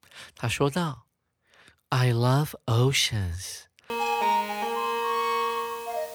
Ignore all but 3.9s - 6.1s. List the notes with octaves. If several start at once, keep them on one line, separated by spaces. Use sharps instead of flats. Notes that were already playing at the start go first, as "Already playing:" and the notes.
Already playing: A#3
G#5
G#3 A#5
G#5
A#3
C6
C#6
F5
D#5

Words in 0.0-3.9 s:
她说道：“I love oceans，